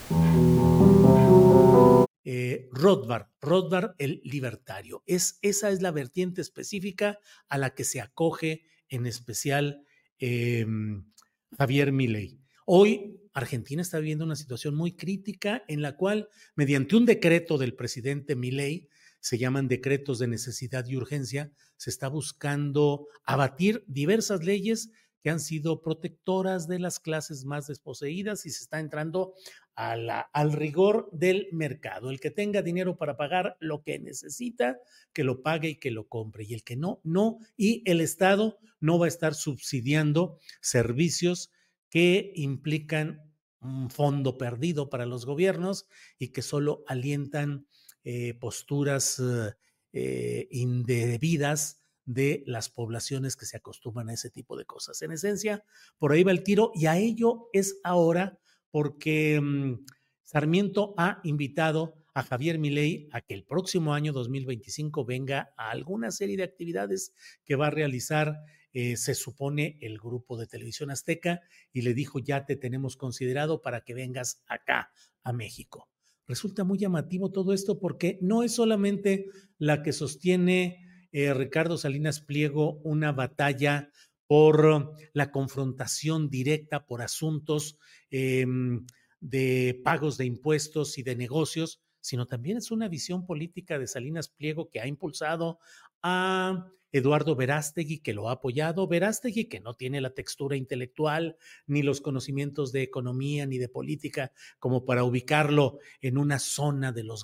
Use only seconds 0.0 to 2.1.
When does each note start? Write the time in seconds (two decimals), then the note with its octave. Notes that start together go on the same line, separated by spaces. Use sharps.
0.10 E2
0.34 B2
0.57 E2
0.80 G3
1.04 C3
1.27 F#3
1.51 C3
1.74 B3